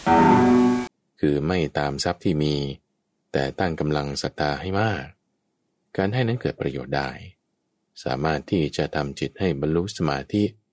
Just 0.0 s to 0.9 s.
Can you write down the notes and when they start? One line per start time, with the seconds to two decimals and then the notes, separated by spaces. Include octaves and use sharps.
0.07 E2
0.18 G2
0.30 B2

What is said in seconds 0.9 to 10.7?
คือไม่ตามทรัพย์ที่มีแต่ตั้งกำลังศรัทธาให้มากการให้นั้นเกิดประโยชน์ได้สามารถที่จะทำจิตให้บรรลุสมาธิ